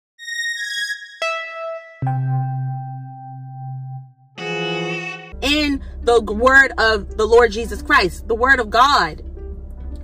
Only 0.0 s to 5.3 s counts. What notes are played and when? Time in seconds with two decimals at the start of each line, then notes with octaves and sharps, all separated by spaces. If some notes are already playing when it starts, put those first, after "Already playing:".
0.18 A#6
0.55 G#6
1.22 E5
2.02 C3 G5
4.39 E3 F3 F#4 G#4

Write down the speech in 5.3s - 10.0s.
in the word of the Lord Jesus Christ, the word of God.